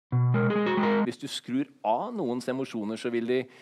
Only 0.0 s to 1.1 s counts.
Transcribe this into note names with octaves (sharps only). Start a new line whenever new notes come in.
B2
G#3 A#4
G#4
G#3
F#4
G#3
A#4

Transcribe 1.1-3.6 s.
Hvis du skrur av noens emosjoner, så vil,